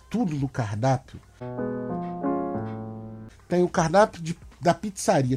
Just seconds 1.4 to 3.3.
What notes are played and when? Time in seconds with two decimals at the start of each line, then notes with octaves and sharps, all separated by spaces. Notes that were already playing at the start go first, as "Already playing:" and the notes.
Already playing: B2
1.58 G#3 B3
1.89 F3
2.21 G#3 C#4 F4
2.54 A2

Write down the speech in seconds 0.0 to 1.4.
tudo no cardápio,